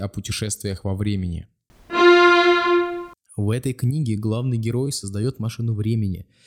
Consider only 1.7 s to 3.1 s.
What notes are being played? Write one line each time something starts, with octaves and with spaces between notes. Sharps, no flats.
F4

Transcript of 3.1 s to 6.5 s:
В этой книге главный герой создает машину времени